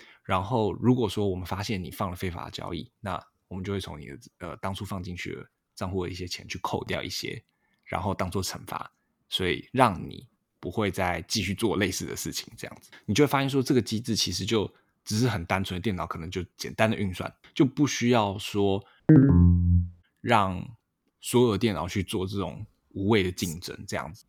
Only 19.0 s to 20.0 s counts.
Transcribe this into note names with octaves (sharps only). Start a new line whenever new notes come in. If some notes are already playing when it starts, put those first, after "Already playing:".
D#3
C3
C#3
F2